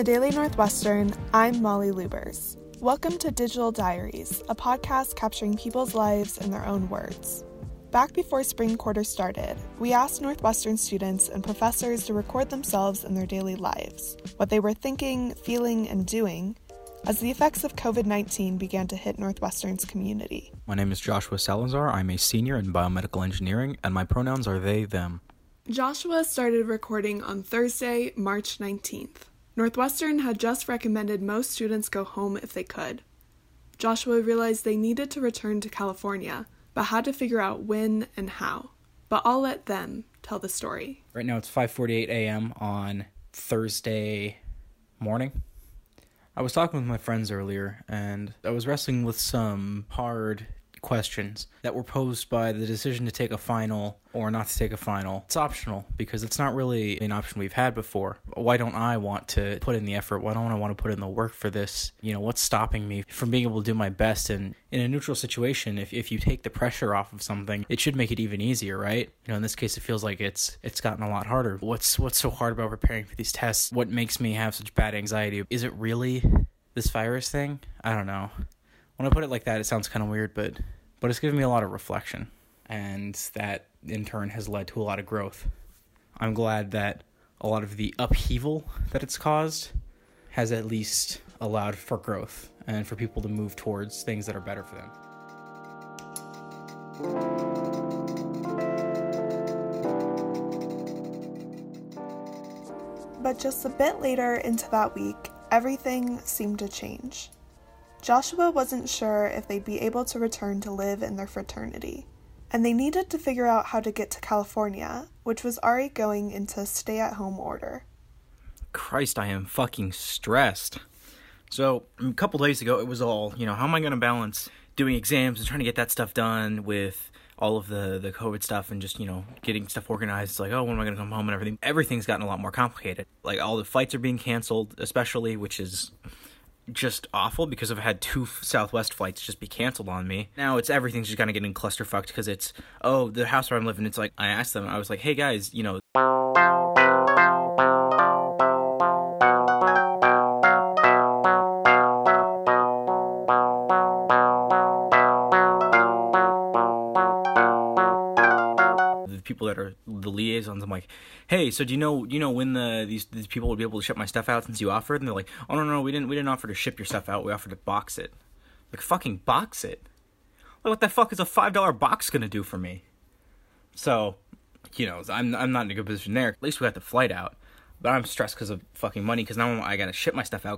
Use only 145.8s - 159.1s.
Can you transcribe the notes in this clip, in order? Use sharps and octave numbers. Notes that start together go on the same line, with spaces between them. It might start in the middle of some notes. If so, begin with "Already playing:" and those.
C3
F3 C5
C3 B4
C#5
F3 C5
C3
D#5
F3 D5
C3 E5
F3
B2 F#5
F#5
F#3
G#5
G5
B2 G5
F#3 F5
D#5
B2 E5
F#3
B2 F5
F#3 E5
B2 D#5
F#3
B2
F#3
B2
F#3
B2 E5
F#3
E5
A#2 F5
F#3
A#2
F#3
G5
A#2 F#5
F#3
A#2 G#5
G5
F#5
F5
F#3 F5
F#5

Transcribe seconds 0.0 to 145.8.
Daily Northwestern, I'm Molly Lubbers. Welcome to Digital Diaries, a podcast capturing people's lives in their own words. Back before spring quarter started, we asked Northwestern students and professors to record themselves in their daily lives, what they were thinking, feeling, and doing as the effects of COVID 19 began to hit Northwestern's community. My name is Joshua Salazar. I'm a senior in biomedical engineering, and my pronouns are they, them. Joshua started recording on Thursday, March 19th. Northwestern had just recommended most students go home if they could. Joshua realized they needed to return to California, but had to figure out when and how. But I'll let them tell the story. Right now it's 5:48 a.m. on Thursday morning. I was talking with my friends earlier, and I was wrestling with some hard questions that were posed by the decision to take a final or not to take a final. It's optional because it's not really an option we've had before. Why don't I want to put in the effort? Why don't I want to put in the work for this? You know, what's stopping me from being able to do my best? And in a neutral situation, if, if you take the pressure off of something, it should make it even easier, right? You know, in this case, it feels like it's it's gotten a lot harder. What's what's so hard about preparing for these tests? What makes me have such bad anxiety? Is it really this virus thing? I don't know when I put it like that, it sounds kind of weird, but but it's given me a lot of reflection, and that in turn has led to a lot of growth. I'm glad that a lot of the upheaval that it's caused has at least allowed for growth and for people to move towards things that are better for them. But just a bit later into that week, everything seemed to change. Joshua wasn't sure if they'd be able to return to live in their fraternity, and they needed to figure out how to get to California, which was already going into stay at home order. Christ, I am fucking stressed. So, a couple days ago, it was all, you know, how am I going to balance doing exams and trying to get that stuff done with all of the, the COVID stuff and just, you know, getting stuff organized. It's like, oh, when am I going to come home and everything? Everything's gotten a lot more complicated. Like, all the flights are being canceled, especially, which is just awful because I've had two Southwest flights just be canceled on me. Now it's everything's just kind of getting clusterfucked because it's oh the house where I'm living. It's like I asked them, I was like, hey guys, you know